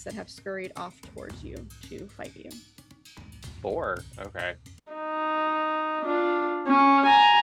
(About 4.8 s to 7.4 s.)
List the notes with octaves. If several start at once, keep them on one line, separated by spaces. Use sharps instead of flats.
D#4
D4 F4
C#4
G#5 A#5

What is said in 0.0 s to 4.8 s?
that have scurried off towards you to fight you. Four. Okay.